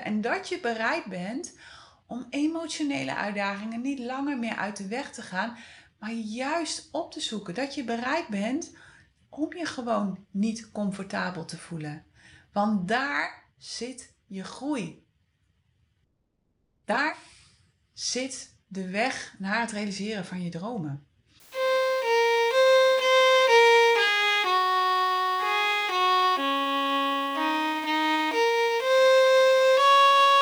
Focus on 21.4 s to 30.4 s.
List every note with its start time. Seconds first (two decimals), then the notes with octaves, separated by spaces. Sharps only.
21.56 C5
22.04 A#4
22.53 C5
23.01 C5
23.49 A#4
23.98 G#4
24.47 F#4
25.43 G#4
25.91 F#4
26.40 C#4
27.37 D#4
27.86 D#4
28.34 A#4
28.83 C5
29.80 C#5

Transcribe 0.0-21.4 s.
En dat je bereid bent om emotionele uitdagingen niet langer meer uit de weg te gaan, maar juist op te zoeken. Dat je bereid bent om je gewoon niet comfortabel te voelen. Want daar zit je groei. Daar zit de weg naar het realiseren van je dromen.